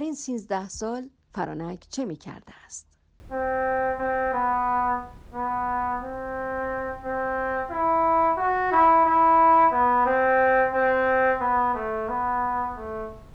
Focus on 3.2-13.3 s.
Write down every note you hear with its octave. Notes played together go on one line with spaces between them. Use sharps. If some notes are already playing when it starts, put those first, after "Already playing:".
C4
C4
B3
B3
C4
C4
E4
F#4
E4
E4
B3
C4
C4
B3
A3
B3
A3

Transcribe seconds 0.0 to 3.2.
این سیزده سال فرانک چه می کرده است؟